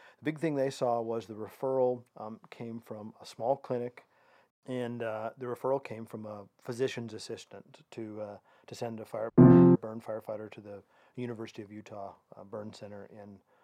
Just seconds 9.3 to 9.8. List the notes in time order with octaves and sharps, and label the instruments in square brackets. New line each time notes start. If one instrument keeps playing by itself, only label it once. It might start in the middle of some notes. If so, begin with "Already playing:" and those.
[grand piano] C3 [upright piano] F3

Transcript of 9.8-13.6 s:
burn firefighter to the University of Utah uh, Burn Center in